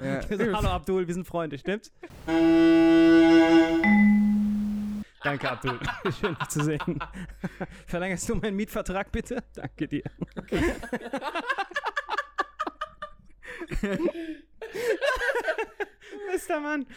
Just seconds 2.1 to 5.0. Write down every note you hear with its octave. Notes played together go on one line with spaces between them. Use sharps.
E3
G#3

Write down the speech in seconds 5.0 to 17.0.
Danke Abdul. Schön dich zu sehen. Verlängerst du meinen Mietvertrag bitte? Danke dir. Bester Mann.